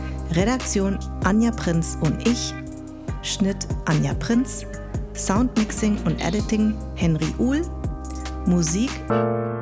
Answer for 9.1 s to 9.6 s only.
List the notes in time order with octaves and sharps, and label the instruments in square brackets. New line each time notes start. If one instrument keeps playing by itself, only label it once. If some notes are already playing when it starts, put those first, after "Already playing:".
Already playing: [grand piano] A#2 A3